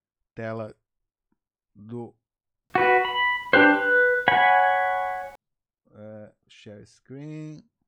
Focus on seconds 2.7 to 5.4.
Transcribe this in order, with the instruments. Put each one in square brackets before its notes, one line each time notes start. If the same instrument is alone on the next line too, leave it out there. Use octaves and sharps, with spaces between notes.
[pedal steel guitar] F#4 B4
B5
D4 G4 B4 C5
B4
C#5 F#5 G#5 B5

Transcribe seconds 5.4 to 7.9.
eh, share screen.